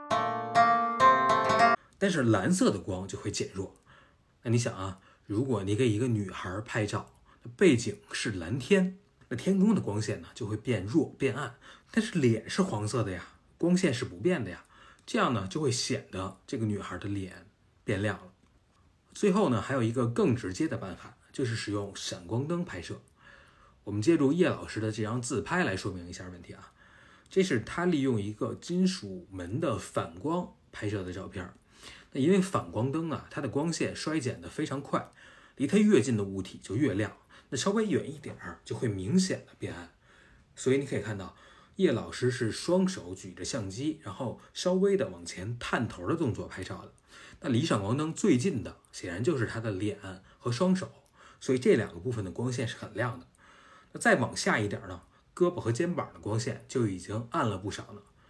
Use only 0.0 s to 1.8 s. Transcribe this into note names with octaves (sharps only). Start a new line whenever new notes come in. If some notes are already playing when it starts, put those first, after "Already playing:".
Already playing: D4
A#2 A3
A3 A#3
C3 C4
A3
C3 A3
A#3